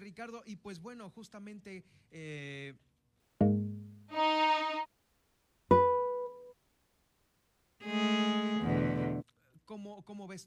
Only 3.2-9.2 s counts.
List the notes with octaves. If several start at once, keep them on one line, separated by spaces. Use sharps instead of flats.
G#2 G#3 A#3
D#4
B4
G#3 A3 G#4
E2 B2 D3